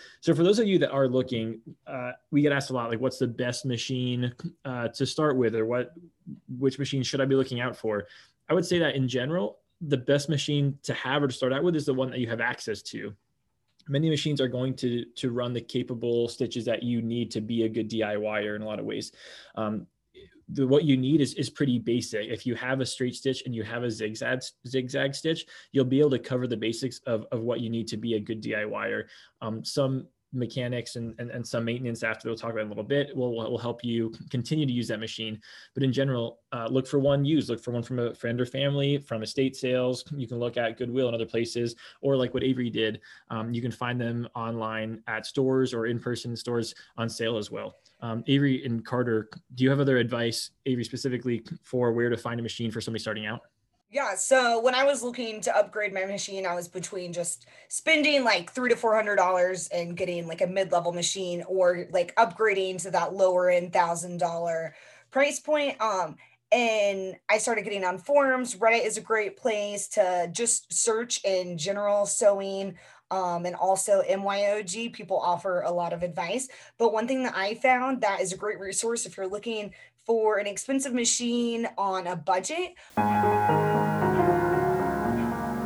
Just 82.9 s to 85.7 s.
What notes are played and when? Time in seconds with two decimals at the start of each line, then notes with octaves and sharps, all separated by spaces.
82.97 G#2 G#5
83.14 G#5
83.23 G#3
83.32 G#5
83.49 D#3 A#4
83.75 G#2
84.02 C#2 F#4
84.19 F4
84.27 F3
84.53 C#3 F#4
84.79 C#2
85.05 A#2
85.32 A#3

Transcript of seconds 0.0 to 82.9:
so for those of you that are looking uh, we get asked a lot like what's the best machine uh, to start with or what which machine should i be looking out for i would say that in general the best machine to have or to start out with is the one that you have access to many machines are going to to run the capable stitches that you need to be a good DIYer in a lot of ways. Um, the, what you need is, is pretty basic. If you have a straight stitch and you have a zigzag zigzag stitch, you'll be able to cover the basics of, of what you need to be a good DIYer. Um, some mechanics and, and, and some maintenance after we'll talk about in a little bit will, will help you continue to use that machine. But in general, uh, look for one used, look for one from a friend or family, from estate sales. You can look at Goodwill and other places, or like what Avery did, um, you can find them online at stores or in person stores on sale as well. Um, Avery and Carter, do you have other advice, Avery specifically, for where to find a machine for somebody starting out? Yeah, so when I was looking to upgrade my machine, I was between just spending like three to four hundred dollars and getting like a mid-level machine, or like upgrading to that lower end thousand dollar price point. Um, and I started getting on forums. Reddit is a great place to just search in general sewing. Um, and also MYOG, people offer a lot of advice. But one thing that I found that is a great resource if you're looking for an expensive machine on a budget